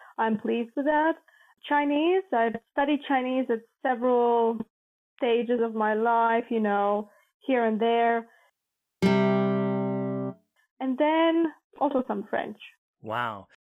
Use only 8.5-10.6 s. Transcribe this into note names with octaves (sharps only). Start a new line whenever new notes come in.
C3 G3